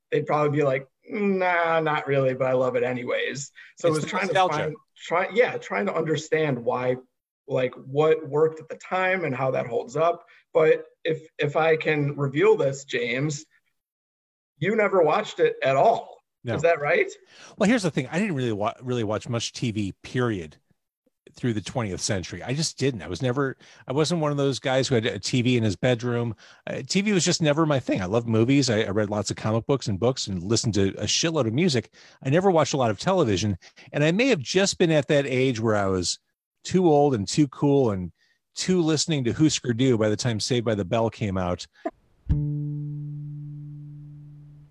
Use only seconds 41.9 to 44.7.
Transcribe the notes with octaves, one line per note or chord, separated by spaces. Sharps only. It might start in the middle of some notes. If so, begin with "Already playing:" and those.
D3 D4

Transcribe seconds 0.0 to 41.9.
they'd probably be like, nah, not really, but I love it anyways. So it's I was trying nostalgia. to find, try, yeah, trying to understand why, like what worked at the time and how that holds up. But if if I can reveal this, James, you never watched it at all. No. Is that right? Well, here's the thing: I didn't really wa- really watch much TV. Period through the 20th century. I just didn't. I was never, I wasn't one of those guys who had a TV in his bedroom. Uh, TV was just never my thing. I loved movies. I, I, read lots of comic books and books and listened to a shitload of music. I never watched a lot of television. And I may have just been at that age where I was too old and too cool and too listening to Husker Du by the time Saved by the Bell came out